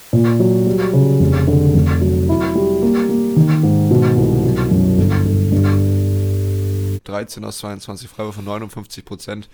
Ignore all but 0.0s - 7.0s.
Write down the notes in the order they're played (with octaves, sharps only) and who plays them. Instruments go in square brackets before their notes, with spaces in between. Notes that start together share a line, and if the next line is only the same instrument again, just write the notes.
[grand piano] A#2
F#3
G3
C#3
F1
D3
F1
F#3
E4
G3
A#3
A#3
D#3
G#2
B2
C2
F#3
F#2
G1
G1
G2